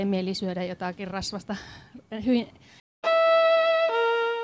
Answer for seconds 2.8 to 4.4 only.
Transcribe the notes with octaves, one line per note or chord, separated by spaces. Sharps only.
E5
A#4